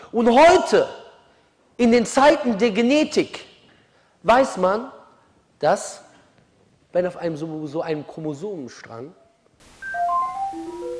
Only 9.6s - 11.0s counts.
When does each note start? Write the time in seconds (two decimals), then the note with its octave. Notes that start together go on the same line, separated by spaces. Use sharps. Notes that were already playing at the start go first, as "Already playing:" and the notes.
9.82 G6
9.94 F5
10.09 C6
10.22 F#5
10.35 G5
10.53 E4
10.66 F4
10.82 B4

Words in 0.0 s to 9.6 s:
Und heute, in den Zeiten der Genetik, weiß man, dass, wenn auf einem so, so einem Chromosomenstrang